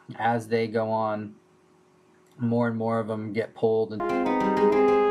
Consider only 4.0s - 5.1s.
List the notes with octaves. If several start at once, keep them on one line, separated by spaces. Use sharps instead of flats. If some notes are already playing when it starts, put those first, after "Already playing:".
Already playing: G#3 F4
C4
B3 D#4
G3
G#3
C4 G#4
C4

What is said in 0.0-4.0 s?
as they go on, more and more of them get pulled and